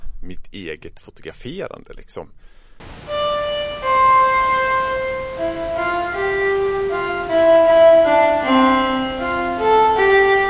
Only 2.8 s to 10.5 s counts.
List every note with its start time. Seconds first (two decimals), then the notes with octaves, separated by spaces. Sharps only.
3.08 D5
3.84 C5
5.38 E4
5.76 F4
6.14 G4
6.90 F4
7.29 E4
7.67 E4
8.05 D4
8.44 C4
9.20 F4
9.58 A4
9.97 G4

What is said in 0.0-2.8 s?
mitt eget fotograferande liksom.